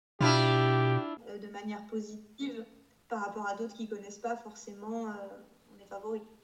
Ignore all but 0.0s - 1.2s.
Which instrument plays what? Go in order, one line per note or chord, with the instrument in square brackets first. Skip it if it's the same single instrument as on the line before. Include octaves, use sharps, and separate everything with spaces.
[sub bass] B2 [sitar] D4 E4 F4 [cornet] G4